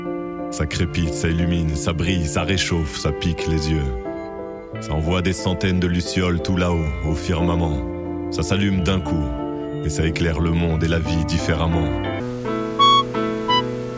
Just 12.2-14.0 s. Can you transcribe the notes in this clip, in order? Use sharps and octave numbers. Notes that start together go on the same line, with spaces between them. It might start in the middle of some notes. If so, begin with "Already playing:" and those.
Already playing: B2
A3 E4
B2 C#6
A3 E4
B2 B5